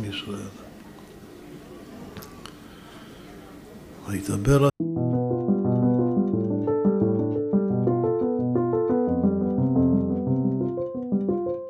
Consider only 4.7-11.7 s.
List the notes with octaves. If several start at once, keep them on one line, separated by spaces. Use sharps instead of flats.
E3
B2
B3
F4
G3
B2
B3
F4
G3
A2
D4
A4
G3
A2
D4
A4
G3
B2
F4
A4
B3
B2
F4
A4
B3
F2
G3
B3
C3
F2
G3
B3
C3
G3
F4
C5
B3
G3
F4
C5